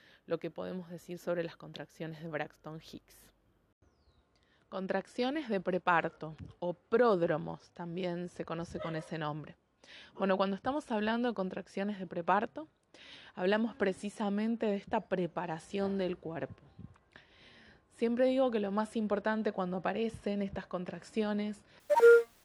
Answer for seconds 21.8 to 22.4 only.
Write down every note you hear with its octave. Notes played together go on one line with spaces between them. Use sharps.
D5
A#5
A#4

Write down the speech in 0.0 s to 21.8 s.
lo que podemos decir sobre las contracciones de Braxton Hicks. Contracciones de preparto o pródromos también se conoce con ese nombre. Bueno, cuando estamos hablando de contracciones de preparto, hablamos precisamente de esta preparación del cuerpo. Siempre digo que lo más importante cuando aparecen estas contracciones